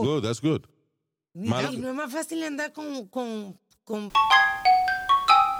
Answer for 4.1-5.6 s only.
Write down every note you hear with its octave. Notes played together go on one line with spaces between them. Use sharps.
A5 C#6
G5 C6 D#6 G#6 C7
F#5
G6
C#6
G5 G#5 D#6 E6